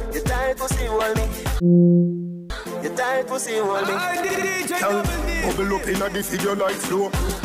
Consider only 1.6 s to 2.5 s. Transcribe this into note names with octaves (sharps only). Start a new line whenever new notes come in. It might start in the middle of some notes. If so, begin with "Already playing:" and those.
Already playing: F3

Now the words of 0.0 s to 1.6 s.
You tight pussy hold me.